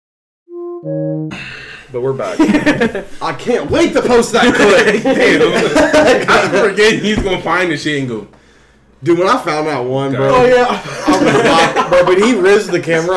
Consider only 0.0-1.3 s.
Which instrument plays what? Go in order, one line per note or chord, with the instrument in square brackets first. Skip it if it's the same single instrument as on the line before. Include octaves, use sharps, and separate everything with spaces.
[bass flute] F4
[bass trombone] D#3 [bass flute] C#5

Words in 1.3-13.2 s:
but we're back. I can't wait to post that clip. Damn. I forget he's gonna find the shit and go. Dude, when I found that one, bro, Oh yeah. I was like, bro, but he rizzed the camera.